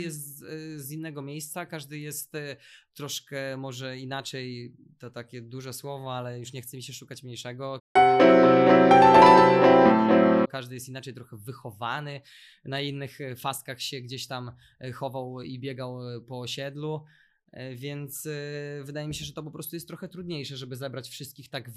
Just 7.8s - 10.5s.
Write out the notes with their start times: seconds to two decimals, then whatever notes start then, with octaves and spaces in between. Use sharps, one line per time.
7.95 C3 F#5
8.19 F#3 C4 E4
8.43 C3
8.66 F#3 C4 E4
8.91 C3 G5
9.02 A5
9.14 F#3 C4 E4 A5
9.22 B5
9.26 A5
9.37 C3 A5
9.62 F#3 C4 E4
9.85 A2
10.08 F#3 C4 E4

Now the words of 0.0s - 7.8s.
jest z, e, z innego miejsca, każdy jest e, troszkę może inaczej, to takie duże słowo, ale już nie chce mi się szukać mniejszego.